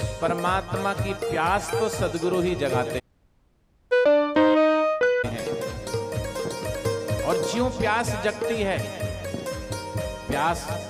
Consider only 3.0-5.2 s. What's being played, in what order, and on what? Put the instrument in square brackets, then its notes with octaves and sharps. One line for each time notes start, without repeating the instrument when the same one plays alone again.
[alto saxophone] B4
[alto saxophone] D4 [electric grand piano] D5
[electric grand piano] D#4 [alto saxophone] C5
[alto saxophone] D#5
[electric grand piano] B4 F#6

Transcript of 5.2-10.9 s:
हैं। और ज्यों प्यास जगती है, प्यास